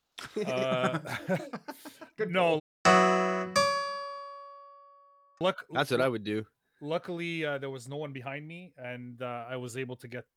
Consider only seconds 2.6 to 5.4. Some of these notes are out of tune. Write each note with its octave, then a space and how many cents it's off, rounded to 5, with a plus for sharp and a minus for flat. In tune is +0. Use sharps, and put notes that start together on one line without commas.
F#3 +0 B3 +0 E4 -15
C#5 +25 D6 +0